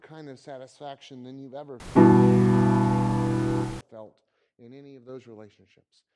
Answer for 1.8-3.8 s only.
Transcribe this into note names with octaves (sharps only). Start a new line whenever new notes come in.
G2 B2 E3